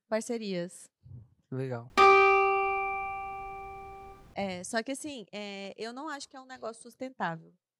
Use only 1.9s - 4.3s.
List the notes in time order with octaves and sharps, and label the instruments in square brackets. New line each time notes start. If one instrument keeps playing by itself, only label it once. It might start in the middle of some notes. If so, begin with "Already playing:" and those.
[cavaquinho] G4 D#6